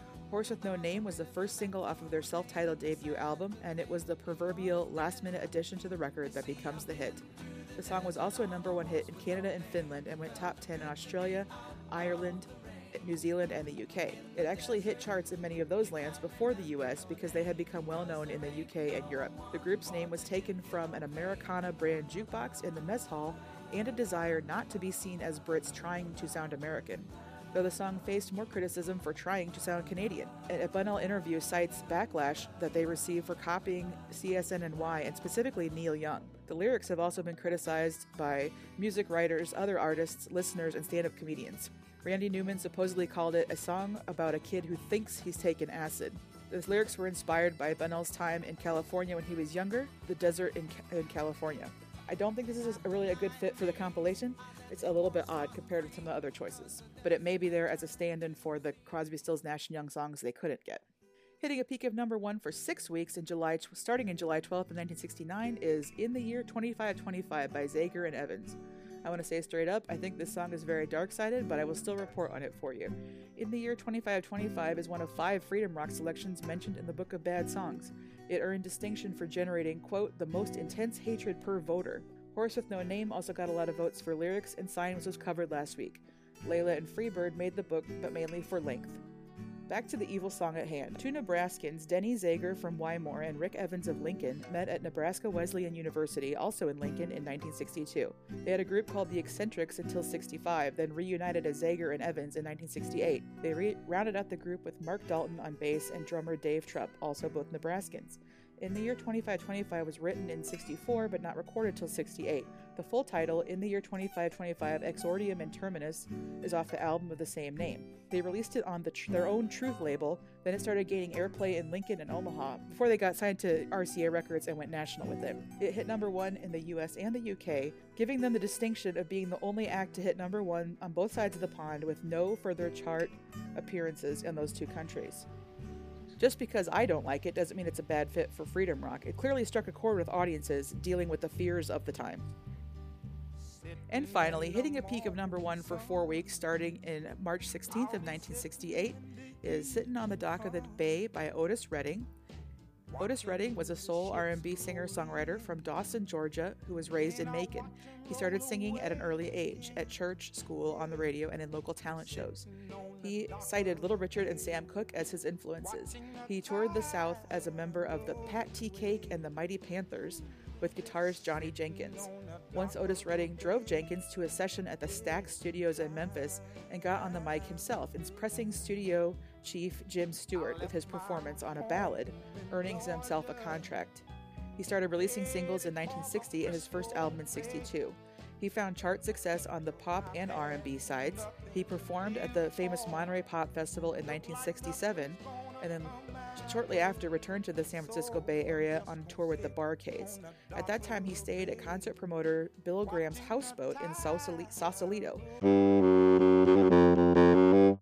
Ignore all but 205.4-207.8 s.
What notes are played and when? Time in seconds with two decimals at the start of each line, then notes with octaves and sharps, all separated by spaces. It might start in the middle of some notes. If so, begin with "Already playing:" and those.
205.43 G2
205.81 F#2
206.19 F#2
206.46 F#2
206.56 G2
206.63 F#2
206.70 F2
206.96 F2
207.15 F2
207.34 F#2
207.53 G2